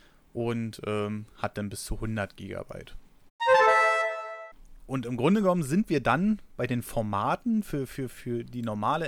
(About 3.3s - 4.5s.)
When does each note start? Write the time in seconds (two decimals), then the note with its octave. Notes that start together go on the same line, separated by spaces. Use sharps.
3.41 A#5
3.47 C5
3.54 A5
3.61 A4
3.67 E5